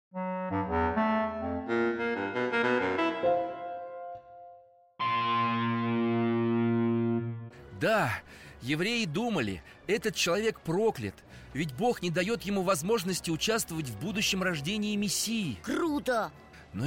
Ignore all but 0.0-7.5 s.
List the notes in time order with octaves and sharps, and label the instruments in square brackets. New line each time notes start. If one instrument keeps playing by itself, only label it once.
[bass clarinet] F#3
G2
E2
A3
F2
[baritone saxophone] A#2
A#3
G2
B2
A#3
B2
F#2
E4
[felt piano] C5 F5
[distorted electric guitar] A#2 C6